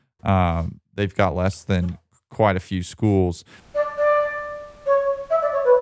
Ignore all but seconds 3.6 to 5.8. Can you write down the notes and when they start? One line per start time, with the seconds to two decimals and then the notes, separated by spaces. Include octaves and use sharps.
3.74 D5
3.97 D5
4.86 C#5
5.30 E5
5.41 D5
5.52 C#5
5.64 B4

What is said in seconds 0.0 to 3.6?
Um, they've got less than quite a few schools,